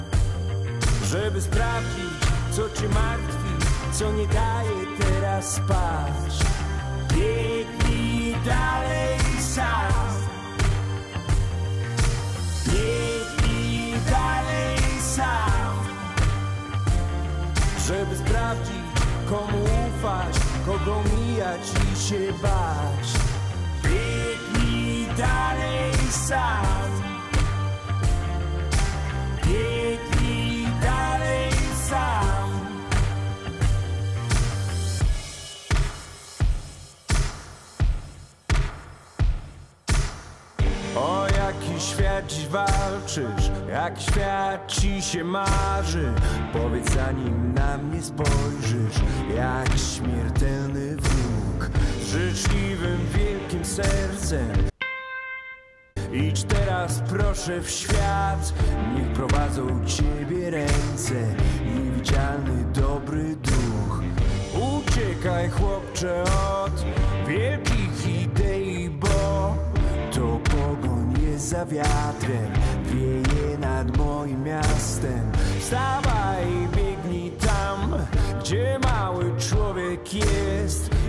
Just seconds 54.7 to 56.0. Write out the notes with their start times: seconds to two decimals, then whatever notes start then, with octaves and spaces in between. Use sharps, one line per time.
54.82 C5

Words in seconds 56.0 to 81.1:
idź teraz proszę w świat. Niech prowadzą ciebie ręce, niewidzialny dobry duch. Uciekaj chłopcze od wielkich jest za wiatrem Wieje nad moim miastem Wstawaj i biegnij tam, gdzie mały człowiek jest